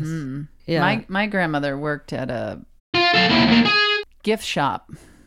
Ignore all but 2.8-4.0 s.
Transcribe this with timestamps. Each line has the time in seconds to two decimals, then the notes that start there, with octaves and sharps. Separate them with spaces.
2.95 F4
3.14 A4 F5
3.29 D#2 E4
3.48 D#2 A#3
3.65 G#4